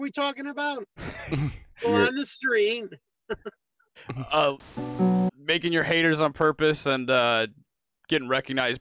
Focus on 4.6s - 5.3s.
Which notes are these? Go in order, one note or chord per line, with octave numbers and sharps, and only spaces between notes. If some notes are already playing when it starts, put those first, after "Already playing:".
B2 D4
F#3 B3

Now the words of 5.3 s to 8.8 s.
making your haters on purpose and uh getting recognized